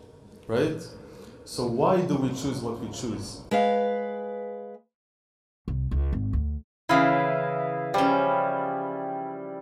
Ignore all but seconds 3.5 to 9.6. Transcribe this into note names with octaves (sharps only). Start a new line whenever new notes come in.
G#3 B4 F5
C2
C#2
G#1
D2
C#3 E3 E4 D#5 F5
F3 G3 C#4